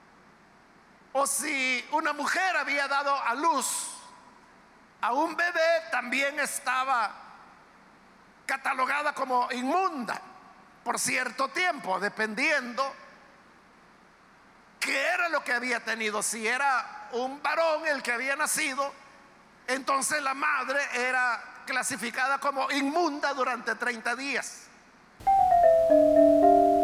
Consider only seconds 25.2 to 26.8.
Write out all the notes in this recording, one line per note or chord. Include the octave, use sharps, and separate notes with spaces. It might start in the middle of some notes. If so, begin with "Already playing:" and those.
G5
F#5
F5
C5 E5
D4 D#5
D4 E5
G4 F5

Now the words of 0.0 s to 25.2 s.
O si una mujer había dado a luz a un bebé, también estaba catalogada como inmunda por cierto tiempo, dependiendo qué era lo que había tenido. Si era un varón el que había nacido, entonces la madre era clasificada como inmunda durante 30 días.